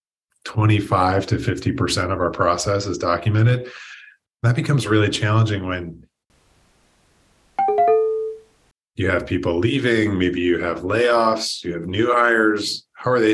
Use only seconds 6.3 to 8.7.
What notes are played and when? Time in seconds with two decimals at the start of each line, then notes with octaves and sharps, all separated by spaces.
7.59 G5
7.68 G#4
7.78 F5
7.88 A4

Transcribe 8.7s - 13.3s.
you have people leaving maybe you have layoffs you have new hires how are they